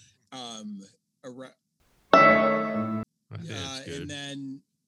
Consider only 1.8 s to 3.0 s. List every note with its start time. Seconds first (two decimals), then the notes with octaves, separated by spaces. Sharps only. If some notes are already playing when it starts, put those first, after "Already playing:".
2.13 D#3 A3 D#4 A4 C#5 E5
2.73 A2